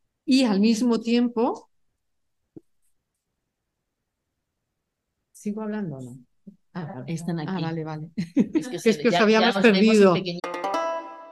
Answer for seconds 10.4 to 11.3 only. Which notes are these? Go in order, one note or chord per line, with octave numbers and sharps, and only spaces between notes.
F3
F3
G3
E4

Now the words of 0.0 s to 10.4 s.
Y al mismo tiempo, ¿sigo hablando o no? Ah, vale. Están Ah, aquí. vale, vale. Es que, Es se- que os ya- habíamos ya perdido.